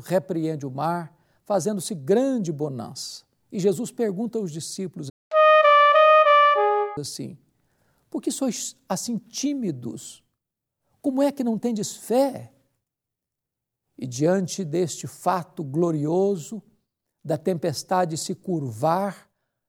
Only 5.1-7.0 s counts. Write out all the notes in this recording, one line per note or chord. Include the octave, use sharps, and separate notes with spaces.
D#5
D5
D#5
D5
G#4